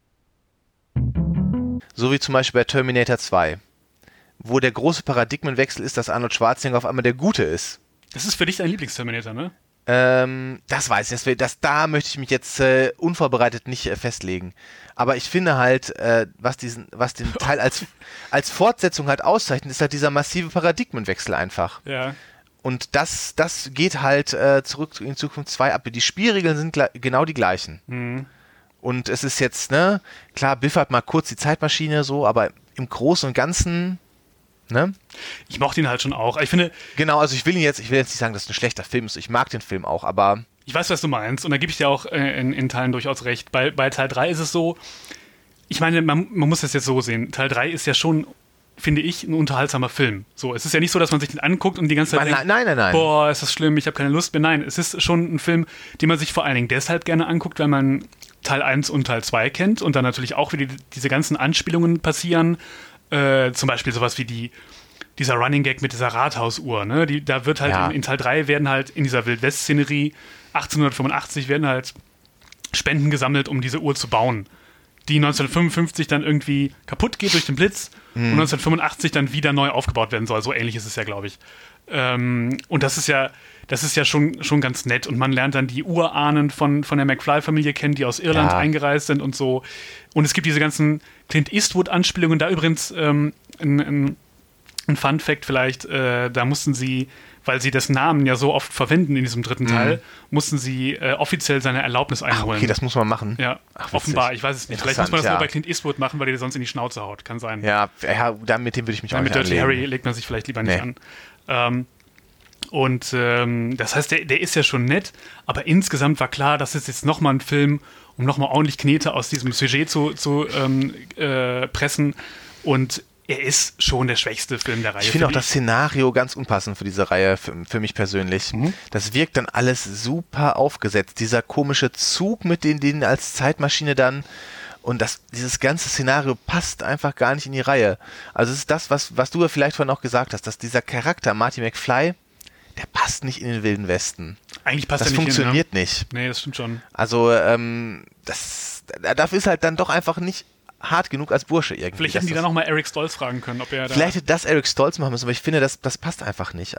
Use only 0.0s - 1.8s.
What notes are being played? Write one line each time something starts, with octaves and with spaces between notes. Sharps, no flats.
C#2 B2
C#2 E3 F3
E1 D2 F#3
F1 B3